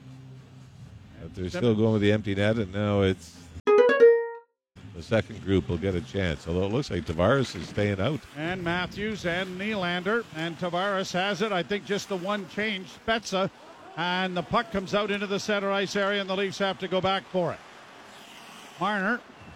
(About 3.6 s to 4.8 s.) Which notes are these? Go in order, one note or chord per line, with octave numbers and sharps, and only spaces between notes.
G#4
B4
C#5
A#4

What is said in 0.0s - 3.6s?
But they're still going with the empty net, and now it's